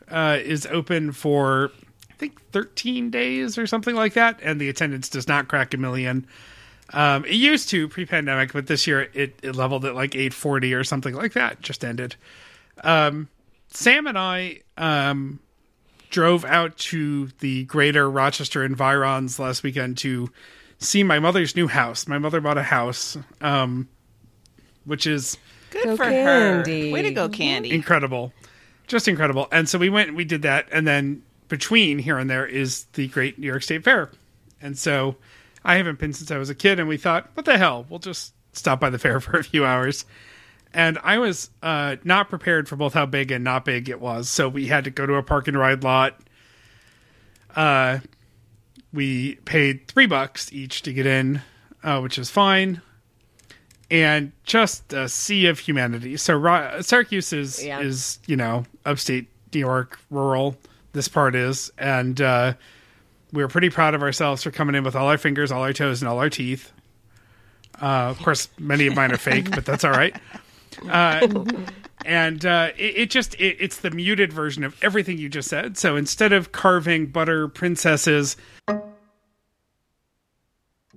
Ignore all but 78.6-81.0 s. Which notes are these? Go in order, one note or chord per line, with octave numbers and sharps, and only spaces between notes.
G#3 D#6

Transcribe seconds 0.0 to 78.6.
uh, is open for I think thirteen days or something like that, and the attendance does not crack a million. Um, it used to pre-pandemic, but this year it, it leveled at like eight forty or something like that. Just ended. Um, Sam and I um, drove out to the greater Rochester environs last weekend to see my mother's new house. My mother bought a house, um, which is Good Go for Candy. her. Way to go, Candy. incredible, just incredible. And so we went, we did that, and then between here and there is the Great New York State Fair, and so I haven't been since I was a kid, and we thought, what the hell, we'll just stop by the fair for a few hours. And I was uh, not prepared for both how big and not big it was, so we had to go to a park and ride lot. Uh, we paid three bucks each to get in, uh, which is fine and just a sea of humanity. So Syracuse is Yeah. is you know upstate New York, rural. This part is, and uh, we were pretty proud of ourselves for coming in with all our fingers, all our toes, and all our teeth. Uh, of course, many of mine are fake, but that's all right. Uh, and uh, it, it just it, it's the muted version of everything you just said. So instead of carving butter princesses,